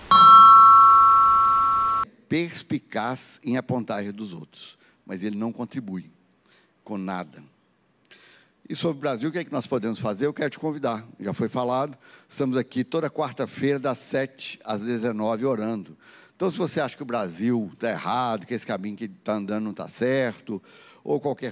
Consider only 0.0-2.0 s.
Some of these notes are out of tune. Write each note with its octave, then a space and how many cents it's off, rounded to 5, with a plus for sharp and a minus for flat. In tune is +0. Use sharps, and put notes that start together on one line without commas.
C#6 +0 E6 +20